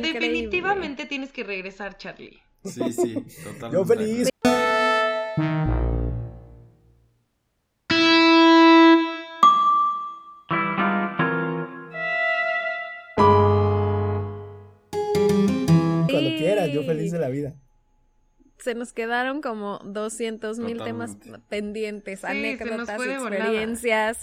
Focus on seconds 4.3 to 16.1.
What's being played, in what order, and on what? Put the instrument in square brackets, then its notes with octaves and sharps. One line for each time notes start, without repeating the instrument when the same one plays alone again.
[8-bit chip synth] B3 [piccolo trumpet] A4 [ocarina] E5
[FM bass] D#3
A#1
[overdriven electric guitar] E4
[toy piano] D6
[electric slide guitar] E3 G3 E4
G3 G#3 B3 D4 D#4 F4
E3 C4 F4 A#4 C#5
[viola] E5 F5
[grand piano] G1 G#3 B5 D6
[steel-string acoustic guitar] G#4
G3
G3
C4
E3